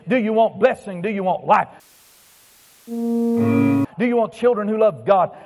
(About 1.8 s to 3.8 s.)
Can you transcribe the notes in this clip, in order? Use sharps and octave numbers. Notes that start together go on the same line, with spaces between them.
A#3
A2 C#3